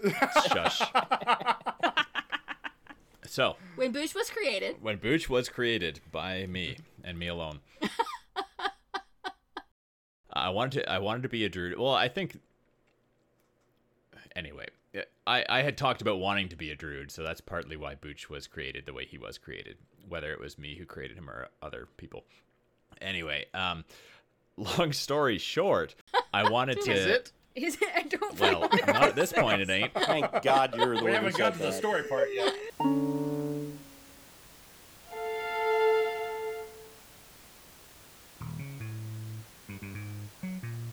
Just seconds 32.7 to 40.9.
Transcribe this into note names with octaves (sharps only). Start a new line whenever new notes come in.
D3 C#4 A#5
A4 F5
D#1
C#3
A2
G2
G2
G#2
F#3
A#2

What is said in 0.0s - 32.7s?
shush. so, when Booch was created, when Booch was created by me and me alone, I wanted to. I wanted to be a druid. Well, I think. Anyway, I I had talked about wanting to be a druid, so that's partly why Booch was created the way he was created. Whether it was me who created him or other people. Anyway, um, long story short, I wanted to. Is it? is it? I don't Well, not at this point. It ain't. Thank God you're the We one who haven't said got to the story part yet.